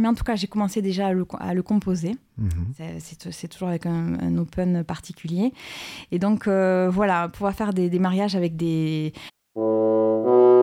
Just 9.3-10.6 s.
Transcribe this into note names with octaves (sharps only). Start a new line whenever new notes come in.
A2
B2